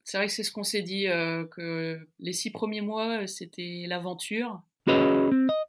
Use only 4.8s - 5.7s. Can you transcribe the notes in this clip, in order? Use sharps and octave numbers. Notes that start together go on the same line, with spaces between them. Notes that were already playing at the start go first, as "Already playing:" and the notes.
C#4 F#4 G#4 B4 C#5 D#5
C4
D#5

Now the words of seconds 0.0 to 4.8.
C'est vrai que c'est ce qu'on s'est dit, que les six premiers mois, c'était l'aventure.